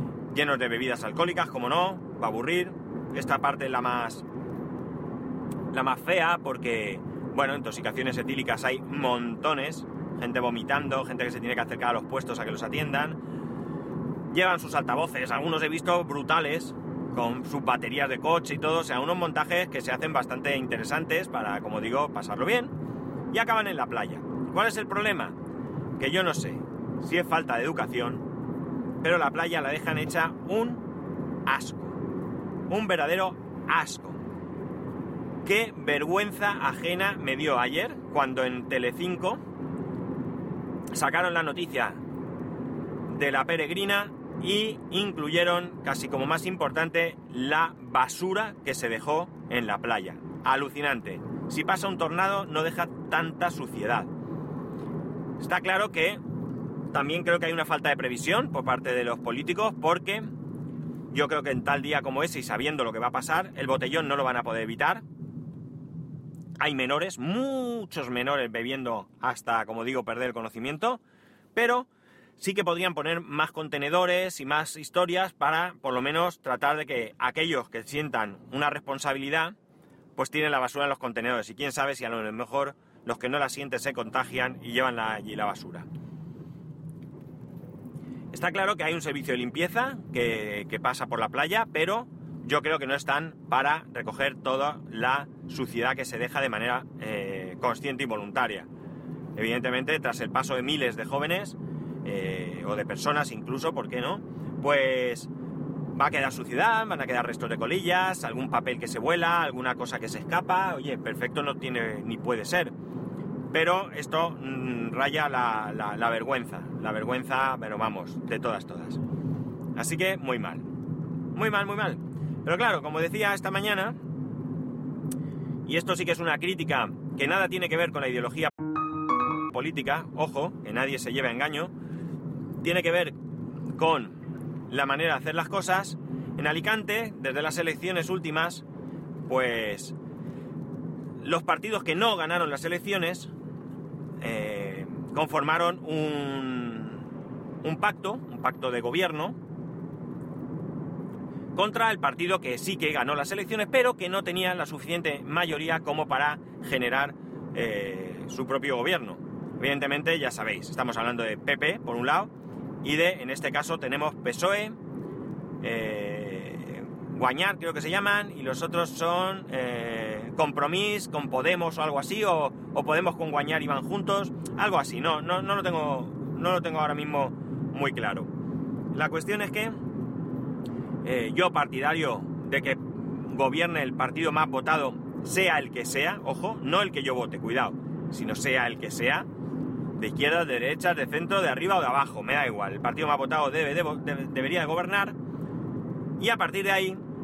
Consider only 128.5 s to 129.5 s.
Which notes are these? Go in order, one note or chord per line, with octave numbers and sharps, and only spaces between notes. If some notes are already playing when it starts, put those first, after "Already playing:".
D#3
D#3 D#6
D#3
B3 C#6
D#6
D#3 C#6